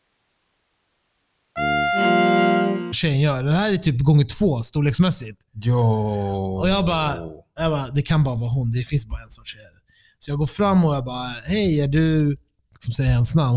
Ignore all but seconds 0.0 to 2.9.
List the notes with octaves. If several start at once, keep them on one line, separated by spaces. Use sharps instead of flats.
D2 F5
F3 G3 A#3 F4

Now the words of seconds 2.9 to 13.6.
tjejen gör. Den här är typ gånger två storleksmässigt. Jo. Och jag bara, jag bara, det kan bara vara hon. Det finns bara en svart tjej. Så jag går fram och jag bara, hej, är du... Liksom säger hennes namn.